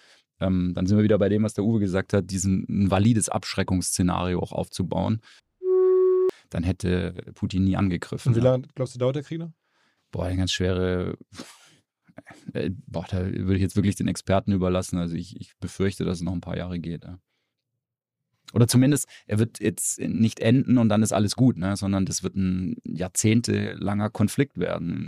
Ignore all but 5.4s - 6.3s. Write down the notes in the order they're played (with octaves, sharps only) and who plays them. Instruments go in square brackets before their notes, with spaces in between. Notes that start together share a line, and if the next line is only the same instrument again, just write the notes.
[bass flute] F#4